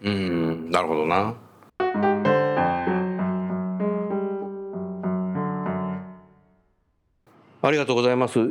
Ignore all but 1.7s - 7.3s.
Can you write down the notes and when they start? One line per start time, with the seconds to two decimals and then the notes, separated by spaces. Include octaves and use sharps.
1.80 F#4
1.94 G#2
2.03 G4
2.25 D3 C5
2.57 F2
2.87 F#3
3.19 F#2
3.50 F#2
3.80 G#3
4.10 G3
4.42 G3
4.73 F#2
5.03 F#2
5.35 D3
5.66 F#2